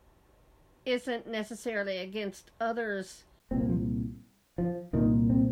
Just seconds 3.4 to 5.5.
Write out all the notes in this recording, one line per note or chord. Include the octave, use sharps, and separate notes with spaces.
C2 A#2 C4
A#3
F3
F3
C2 A#2 D#3
C4